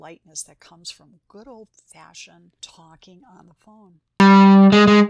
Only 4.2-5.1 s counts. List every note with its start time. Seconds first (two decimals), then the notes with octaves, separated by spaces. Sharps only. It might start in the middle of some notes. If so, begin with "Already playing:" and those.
Already playing: G3
4.72 G#3
4.87 G#3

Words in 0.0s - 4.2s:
lightness that comes from good old fashioned talking on the phone.